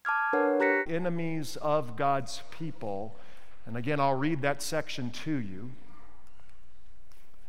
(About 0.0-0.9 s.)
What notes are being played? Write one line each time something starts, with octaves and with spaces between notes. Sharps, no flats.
A5 D6 F6 G#6
D4 A#4 B4 C#5 F#5
G4 A#5 F#6 A#6 B6 C#7